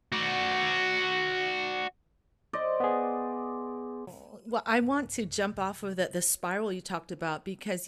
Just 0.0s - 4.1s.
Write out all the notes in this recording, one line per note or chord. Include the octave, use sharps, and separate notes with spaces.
F#4 D5
C5 D5 D#5
B3 G#4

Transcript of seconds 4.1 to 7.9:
Oh well, I want to jump off of the, the spiral you talked about because,